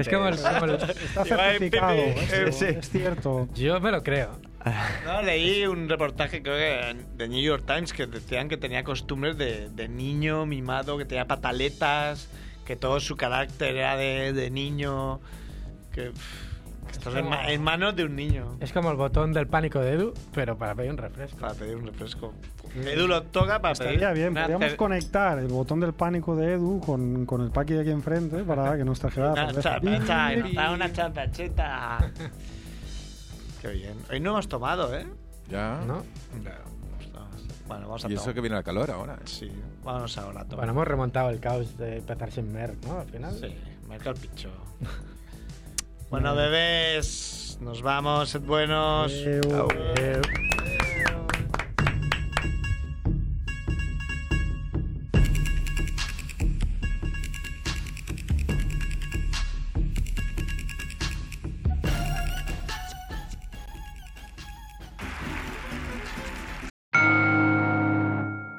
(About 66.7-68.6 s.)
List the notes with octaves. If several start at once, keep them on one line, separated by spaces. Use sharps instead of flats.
C#2 G#2 D#3 F6 C#7